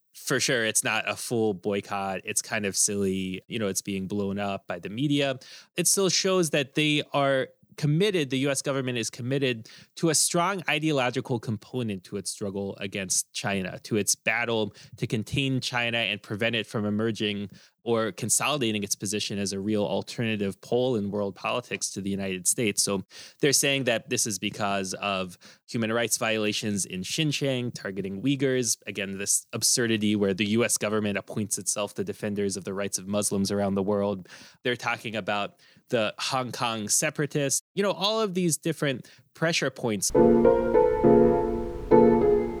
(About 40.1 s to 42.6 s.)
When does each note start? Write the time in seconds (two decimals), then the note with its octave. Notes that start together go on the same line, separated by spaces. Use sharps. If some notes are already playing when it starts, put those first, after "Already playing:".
40.15 C#3 F3 A#3 A4 B4
40.45 A#4 C5
40.74 A4 B4
41.03 C#3 F3 A#3
41.91 C#3 F3 A#3 A4 B4
42.21 G#4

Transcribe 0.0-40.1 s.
for sure it's not a full boycott. It's kind of silly you know it's being blown up by the media. It still shows that they are committed, the US government is committed to a strong ideological component to its struggle against China, to its battle to contain China and prevent it from emerging or consolidating its position as a real alternative pole in world politics to the United States. So they're saying that this is because of human rights violations in Xinjiang, targeting Uyghurs. Again, this absurdity where the US government appoints itself the defenders of the rights of Muslims around the world. They're talking about the Hong Kong separatists, you know, all of these different pressure points,